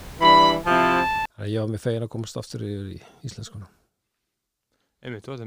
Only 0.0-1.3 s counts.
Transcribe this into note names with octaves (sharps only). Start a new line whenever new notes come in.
E3 G3 D4 B5
C3 F3 C4 E4 A5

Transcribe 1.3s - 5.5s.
þannig að ég var mér fegin að komast aftur yfir í íslenskuna. Einmitt,